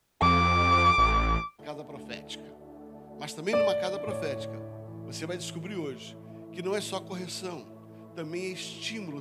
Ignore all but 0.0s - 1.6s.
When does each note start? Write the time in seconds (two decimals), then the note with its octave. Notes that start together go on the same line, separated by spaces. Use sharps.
0.22 F2 D6
0.98 A1